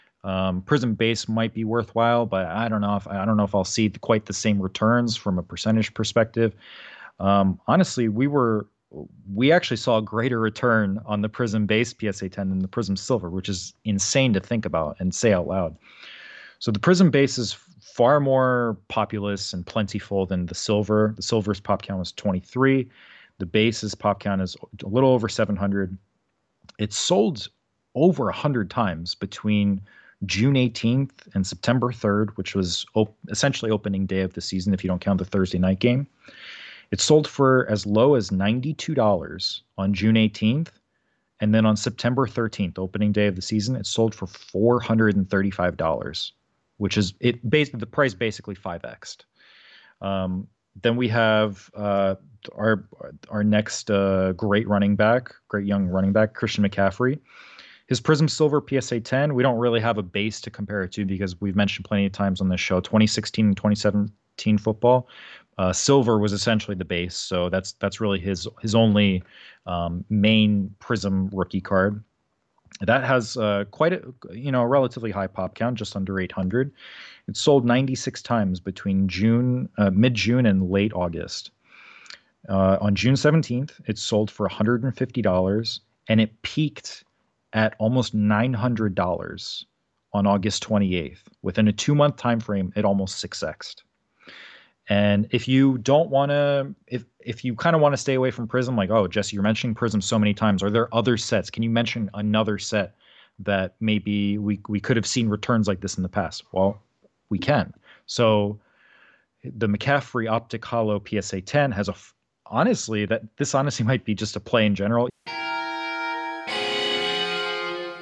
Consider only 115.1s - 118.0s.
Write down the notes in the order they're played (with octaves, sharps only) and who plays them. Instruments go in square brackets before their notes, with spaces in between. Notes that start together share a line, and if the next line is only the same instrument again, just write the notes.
[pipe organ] E4 G5 G#6 [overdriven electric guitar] A#4
[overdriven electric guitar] B3 C#4 [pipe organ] F4 C5 [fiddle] G#4 F#5
[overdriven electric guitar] F3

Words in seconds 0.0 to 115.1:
um, Prism base might be worthwhile, but I don't know if I don't know if I'll see quite the same returns from a percentage perspective. Um, honestly, we were we actually saw a greater return on the Prism base PSA 10 than the Prism Silver, which is insane to think about and say out loud. So the Prism base is far more populous and plentiful than the silver. The silver's pop count was 23. The base's pop count is a little over 700. It sold over 100 times between June 18th and September 3rd, which was op- essentially opening day of the season if you don't count the Thursday night game. It sold for as low as $92 on June 18th. And then on September 13th, opening day of the season, it sold for $435 which is it basically the price basically 5x. Um, then we have uh, our our next uh, great running back, great young running back, Christian McCaffrey. His Prism Silver PSA 10, we don't really have a base to compare it to because we've mentioned plenty of times on this show 2016 and 2017 football. Uh, silver was essentially the base, so that's that's really his his only um, main Prism rookie card that has uh, quite a you know a relatively high pop count, just under 800. It sold 96 times between June, uh, mid June, and late August. Uh, on June 17th, it sold for $150, and it peaked at almost $900 on August 28th. Within a two-month time frame, it almost 6xed. And if you don't want to, if if you kind of want to stay away from Prism, like oh Jesse, you're mentioning Prism so many times. Are there other sets? Can you mention another set that maybe we we could have seen returns like this in the past? Well, we can. So the McCaffrey Optic Holo PSA 10 has a honestly that this honestly might be just a play in general.